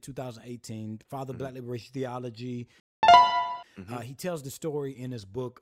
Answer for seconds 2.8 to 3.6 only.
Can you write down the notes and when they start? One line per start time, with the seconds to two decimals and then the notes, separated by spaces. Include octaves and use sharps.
3.03 A5
3.08 F5
3.14 B5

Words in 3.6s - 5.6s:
Mm-hmm. Uh, he tells the story in his book,